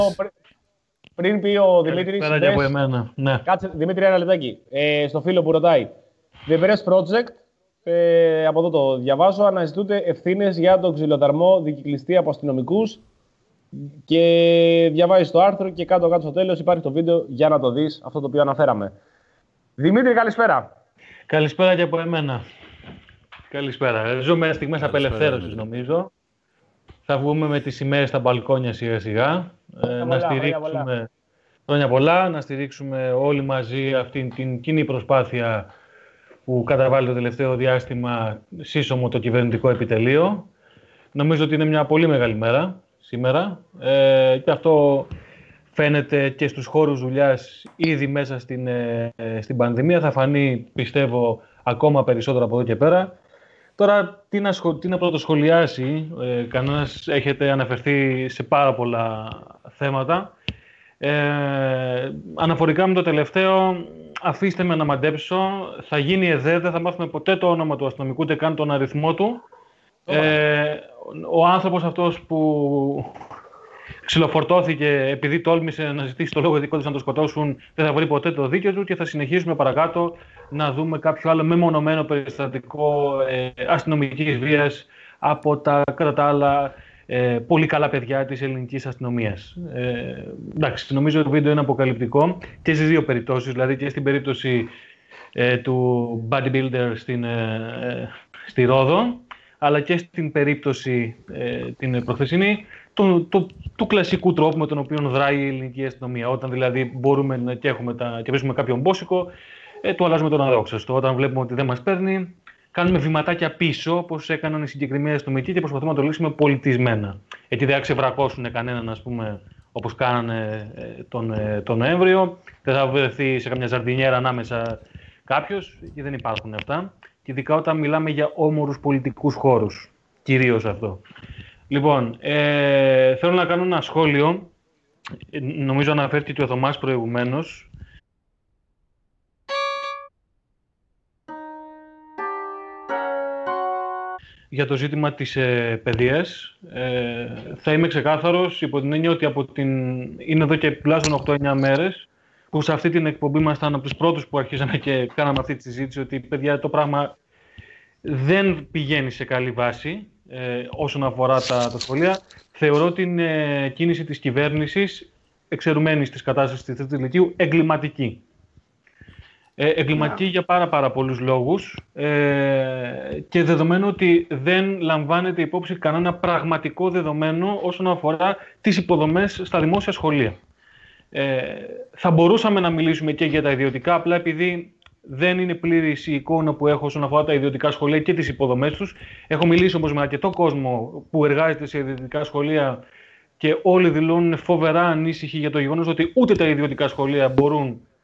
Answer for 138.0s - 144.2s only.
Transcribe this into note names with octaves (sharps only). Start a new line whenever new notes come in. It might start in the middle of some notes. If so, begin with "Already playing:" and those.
C#5 D6
D#4
G4 A5
C#4 A#4 E5 F#5
F#4 F#5 C6 C#6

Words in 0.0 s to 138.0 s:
στο- πρι- πριν πει ο Δημήτρης. Πέρα και από εμένα. Ναι. Κάτσε, Δημήτρη, ένα λεπτάκι. Ε, στο φίλο που ρωτάει. The Press Project, ε, από εδώ το διαβάζω, αναζητούνται ευθύνες για τον ξυλοδαρμό δικυκλιστή από αστυνομικούς. Και διαβάζει το άρθρο και κάτω-κάτω στο τέλος υπάρχει το βίντεο για να το δεις αυτό το οποίο αναφέραμε. Δημήτρη, καλησπέρα. Καλησπέρα και από εμένα. Καλησπέρα. Ζούμε στιγμές Καλησπέρα, απελευθέρωσης Δημήτρη. νομίζω. Θα βγούμε με τις σημαίες στα μπαλκόνια σιγά σιγά. Ε, πολλά, να χρόνια στηρίξουμε χρόνια πολλά, να στηρίξουμε όλοι μαζί αυτήν την κοινή προσπάθεια που καταβάλει το τελευταίο διάστημα σύσσωμο το κυβερνητικό επιτελείο. Νομίζω ότι είναι μια πολύ μεγάλη μέρα σήμερα ε, και αυτό φαίνεται και στους χώρους δουλειάς ήδη μέσα στην, ε, ε, στην πανδημία. Θα φανεί, πιστεύω, ακόμα περισσότερο από εδώ και πέρα. Τώρα, τι να, σχο... τι να πρωτοσχολιάσει, ε, κανένας έχετε αναφερθεί σε πάρα πολλά θέματα. Ε, αναφορικά με το τελευταίο, αφήστε με να μαντέψω, θα γίνει ΕΔΕ, δεν θα μάθουμε ποτέ το όνομα του αστυνομικού, ούτε καν τον αριθμό του. Ε, ο άνθρωπος αυτός που ξυλοφορτώθηκε επειδή τόλμησε να ζητήσει το λόγο δικό του να το σκοτώσουν, δεν θα βρει ποτέ το δίκαιο του και θα συνεχίσουμε παρακάτω να δούμε κάποιο άλλο μεμονωμένο περιστατικό ε, αστυνομικής βίας από τα κατά τα άλλα ε, πολύ καλά παιδιά της ελληνικής αστυνομίας. Ε, εντάξει, νομίζω ότι το βίντεο είναι αποκαλυπτικό και στις δύο περιπτώσεις, δηλαδή και στην περίπτωση ε, του bodybuilder στην, ε, ε, στη Ρόδο, αλλά και στην περίπτωση ε, την προχθεσινή του, του, του κλασικού τρόπου με τον οποίο δράει η ελληνική αστυνομία. Όταν δηλαδή μπορούμε να και, έχουμε τα, και βρίσκουμε κάποιον μπόσικο, ε, του αλλάζουμε τον αδόξαστο. Όταν βλέπουμε ότι δεν μας παίρνει, κάνουμε βηματάκια πίσω, όπως έκαναν οι συγκεκριμένοι αστυνομικοί και προσπαθούμε να το λύσουμε πολιτισμένα. Έτσι δεν θα ξεβρακώσουν κανέναν, ας πούμε, όπως κάνανε ε, τον, ε, τον Νοέμβριο. Δεν θα βρεθεί σε καμιά ζαρδινιέρα ανάμεσα κάποιος, και δεν υπάρχουν αυτά. Και ειδικά όταν μιλάμε για όμορους πολιτικούς χώρους. Κυρίως αυτό. Λοιπόν, ε, θέλω να κάνω ένα σχόλιο. Ε, Νομίζω αναφέρθηκε και ο Θωμάς προηγουμένως